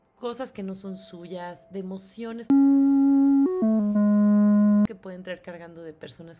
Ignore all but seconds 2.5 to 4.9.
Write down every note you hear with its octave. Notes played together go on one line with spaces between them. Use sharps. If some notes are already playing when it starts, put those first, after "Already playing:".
Already playing: C#4
F#4
A3
G#3
G#3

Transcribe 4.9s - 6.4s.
que pueden traer cargando de personas